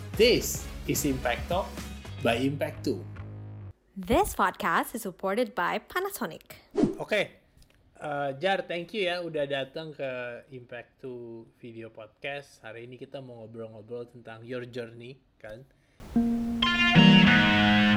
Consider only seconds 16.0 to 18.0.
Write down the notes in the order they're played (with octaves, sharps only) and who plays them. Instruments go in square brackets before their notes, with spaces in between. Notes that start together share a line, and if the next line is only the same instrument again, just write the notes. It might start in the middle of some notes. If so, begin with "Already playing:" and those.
[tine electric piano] A#3
[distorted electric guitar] F5 C6
[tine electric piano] E3 G3 A#3 [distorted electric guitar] F#3 A#5
[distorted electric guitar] G#2 [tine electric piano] F#6 B6